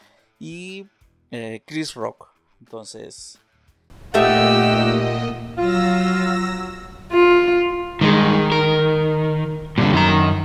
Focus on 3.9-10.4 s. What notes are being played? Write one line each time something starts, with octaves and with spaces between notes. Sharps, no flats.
A#2 A3 D#4 G4 D#5 E5 F#5 E6
F#3 F4 E6 A#6
F4
G2 D#3 G#3
A#4
G2 A#2 D3
F#2 D#3 A#5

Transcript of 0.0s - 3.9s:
y eh, Chris Rock. Entonces,